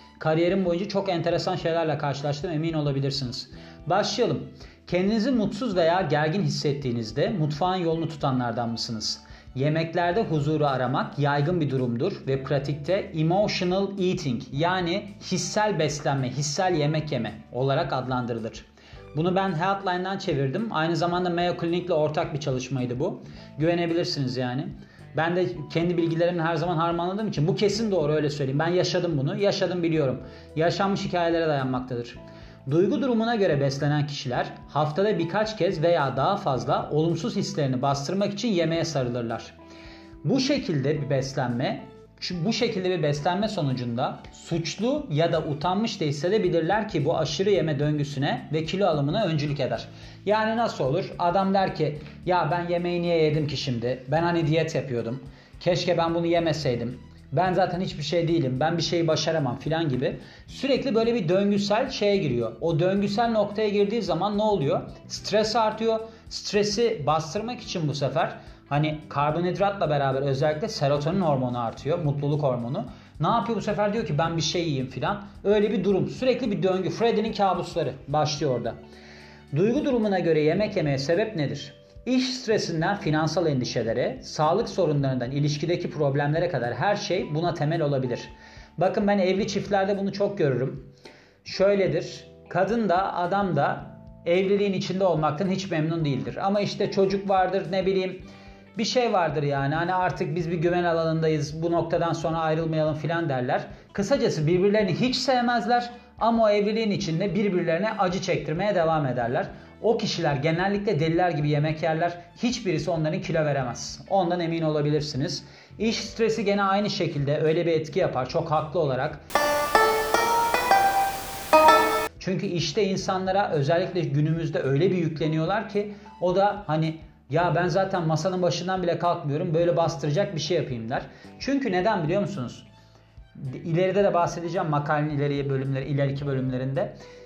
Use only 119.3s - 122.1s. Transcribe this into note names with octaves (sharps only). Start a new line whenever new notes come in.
D4
A4
A#4
B4
G5
D#4
A4